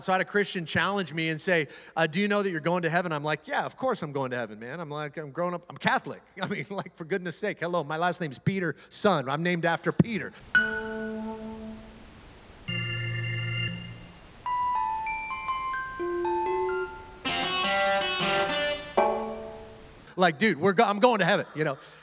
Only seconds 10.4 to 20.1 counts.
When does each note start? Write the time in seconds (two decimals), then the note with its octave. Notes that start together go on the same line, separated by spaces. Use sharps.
10.55 A3 F#6
12.68 A#2 F3
14.46 B5
14.75 A5
15.07 D7
15.30 C6
15.48 C6
15.73 G6
16.00 F4
16.25 A5
16.46 F#4
16.69 F6
17.25 F3 C4
17.43 F#4
17.64 G3
18.02 F#4
18.20 F3 G3
18.49 D4 D5
18.97 A3 D5 G#5